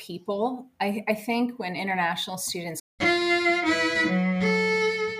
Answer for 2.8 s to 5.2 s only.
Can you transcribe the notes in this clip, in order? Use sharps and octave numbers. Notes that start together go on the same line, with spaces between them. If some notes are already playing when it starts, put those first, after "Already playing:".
F4
E4 B4
F#3
A4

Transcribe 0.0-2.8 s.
people. I, I think when international students